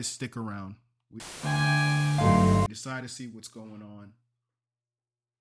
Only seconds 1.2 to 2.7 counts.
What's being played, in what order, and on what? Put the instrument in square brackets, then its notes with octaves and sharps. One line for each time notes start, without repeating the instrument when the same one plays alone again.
[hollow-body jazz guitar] D2 [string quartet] G5 G#5 D6
[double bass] G1 G2 [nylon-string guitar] F#3 A3 D#4 [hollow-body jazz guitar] F5 [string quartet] C6